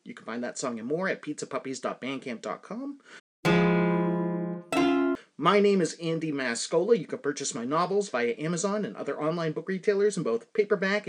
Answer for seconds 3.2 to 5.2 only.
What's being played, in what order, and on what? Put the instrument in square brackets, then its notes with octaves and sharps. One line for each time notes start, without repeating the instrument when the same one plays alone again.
[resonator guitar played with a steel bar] F3 G#3 [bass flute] E4
[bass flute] C#4 [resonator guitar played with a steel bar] F4 E5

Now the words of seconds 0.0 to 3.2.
You can find that song and more at pizzapuppies.bandcamp.com.